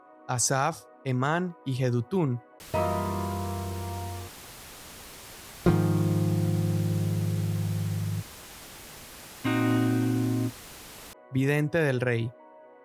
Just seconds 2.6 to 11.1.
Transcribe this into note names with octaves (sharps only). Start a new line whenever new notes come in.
F#2 E3 G3 A#3 E4 F4 D#5
G#2 D#3 F3
A#2 C4 D#4 F#4